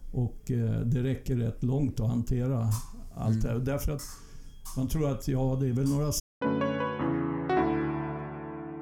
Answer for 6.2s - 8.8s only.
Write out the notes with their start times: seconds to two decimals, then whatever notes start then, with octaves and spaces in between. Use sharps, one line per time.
6.41 F#2 D3 A3 C#4 B4
6.61 C#5
6.80 B4
6.99 E2 C#3 E3
7.49 F#4
7.57 D2 D3 A3 E4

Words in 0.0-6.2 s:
Och eh, det räcker rätt långt att hantera allt det här. Därför att man tror att ja, det är väl några...